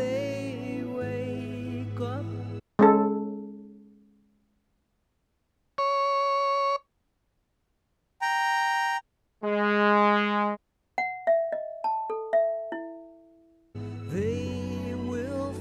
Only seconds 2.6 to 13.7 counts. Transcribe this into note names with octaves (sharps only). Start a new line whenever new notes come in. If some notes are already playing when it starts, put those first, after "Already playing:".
G#3 C#4 A4
C#5
G5 A#5
G#3
F#5
E5
D#5
A5
A4
E5
E4